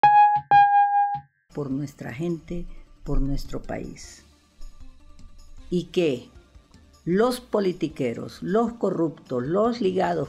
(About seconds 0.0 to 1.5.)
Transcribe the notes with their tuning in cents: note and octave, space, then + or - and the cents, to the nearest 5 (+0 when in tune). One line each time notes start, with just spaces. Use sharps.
G#5 +0
G#5 -40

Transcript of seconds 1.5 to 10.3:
por nuestra gente, por nuestro país. Y que los politiqueros, los corruptos, los ligados